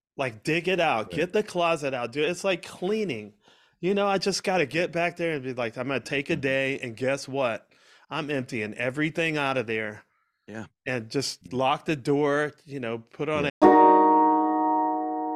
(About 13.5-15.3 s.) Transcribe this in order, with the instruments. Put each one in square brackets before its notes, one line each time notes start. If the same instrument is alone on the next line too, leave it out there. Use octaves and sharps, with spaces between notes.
[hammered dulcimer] D#4 F#4 A#4